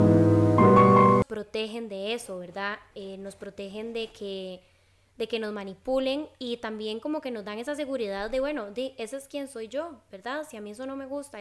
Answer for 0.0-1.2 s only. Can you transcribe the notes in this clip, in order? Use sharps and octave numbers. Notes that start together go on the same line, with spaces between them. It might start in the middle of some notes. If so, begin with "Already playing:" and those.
Already playing: G#2 E3 G#3 B3
B2 G3 B3 C6
C#6
C6